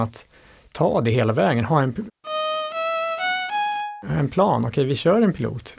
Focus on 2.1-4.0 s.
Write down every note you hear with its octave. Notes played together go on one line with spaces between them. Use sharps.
D#5
E5
F#5
G#5